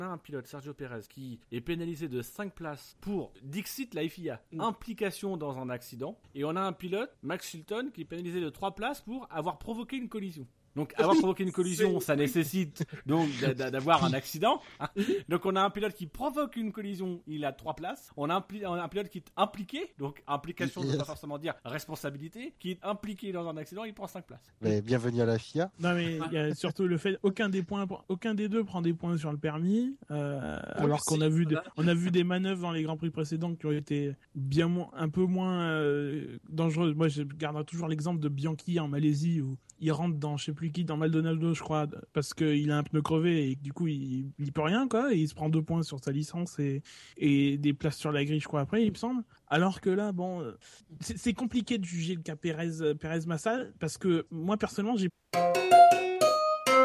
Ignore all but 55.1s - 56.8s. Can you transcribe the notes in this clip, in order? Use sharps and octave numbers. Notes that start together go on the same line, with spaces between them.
F3
F#4
F5
F#4
D#5
C4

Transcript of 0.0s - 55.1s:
a un pilote, Sergio Perez, qui est pénalisé de 5 places pour Dixit la FIA, Mm. implication dans un accident, et on a un pilote, Max Chilton, qui est pénalisé de 3 places pour avoir provoqué une collision. Donc, avoir provoqué une collision, ça nécessite donc d'a- d'a- d'avoir un accident. Donc, on a un pilote qui provoque une collision, il a 3 places. On a un, pli- on a un pilote qui est impliqué, donc implication ne veut pas forcément dire responsabilité, qui est impliqué dans un accident, il prend 5 places. Mais bienvenue à la FIA. Non mais il y a surtout le fait aucun des points aucun des deux prend des points sur le permis euh, alors qu'on a vu on a vu des manœuvres dans les grands prix précédents qui ont été bien moins un peu moins euh, dangereuses. Moi je garderai toujours l'exemple de Bianchi en Malaisie où il rentre dans je sais plus qui dans Maldonado je crois parce qu'il a un pneu crevé et du coup il, il peut rien quoi et il se prend deux points sur sa licence et et des places sur la grille je crois après il me semble. Alors que là bon euh, c'est c'est compliqué de juger le cas Pérez Pérez Massa parce que moi personnellement j'ai